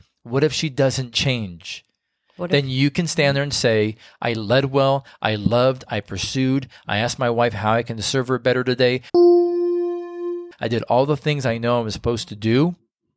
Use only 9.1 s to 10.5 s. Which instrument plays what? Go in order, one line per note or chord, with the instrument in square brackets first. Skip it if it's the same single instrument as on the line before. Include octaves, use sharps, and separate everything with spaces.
[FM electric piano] F4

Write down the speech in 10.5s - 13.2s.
I did all the things I know I'm supposed to do,